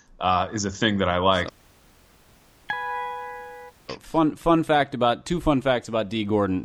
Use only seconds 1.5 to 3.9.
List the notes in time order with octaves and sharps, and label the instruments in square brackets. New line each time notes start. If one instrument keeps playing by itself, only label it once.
[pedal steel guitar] B4 G#5